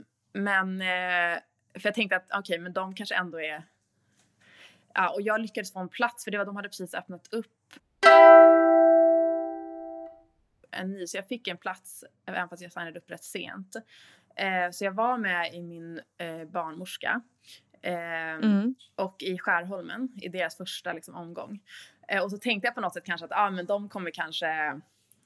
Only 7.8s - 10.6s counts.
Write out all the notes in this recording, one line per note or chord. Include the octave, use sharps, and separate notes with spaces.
E4 G4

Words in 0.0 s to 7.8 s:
men eh, för jag tänkte att okej, okay, men de kanske ändå är Ja, och jag lyckades få en plats för det var, de hade precis öppnat upp